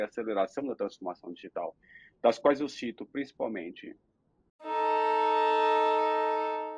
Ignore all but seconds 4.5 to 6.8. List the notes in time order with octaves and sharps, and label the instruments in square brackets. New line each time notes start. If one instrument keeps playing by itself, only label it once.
[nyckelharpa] D#4 A4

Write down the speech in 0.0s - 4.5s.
aceleração da transformação digital, das quais eu cito principalmente